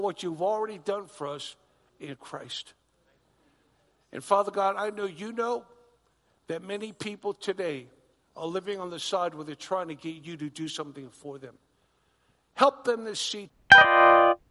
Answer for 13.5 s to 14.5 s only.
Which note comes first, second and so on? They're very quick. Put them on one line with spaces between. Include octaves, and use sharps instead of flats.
G5 B4 D#5 D5 F4